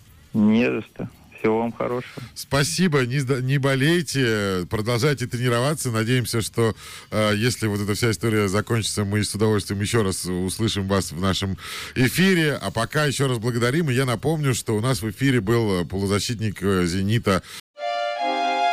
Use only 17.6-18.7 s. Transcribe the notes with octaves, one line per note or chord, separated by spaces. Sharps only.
D5 F5
C4 D#4 G4 F5 G#5